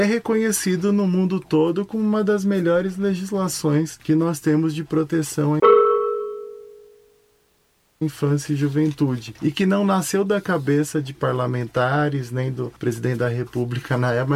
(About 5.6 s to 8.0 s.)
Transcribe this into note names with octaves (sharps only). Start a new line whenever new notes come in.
G#4 A#4 C#6 E6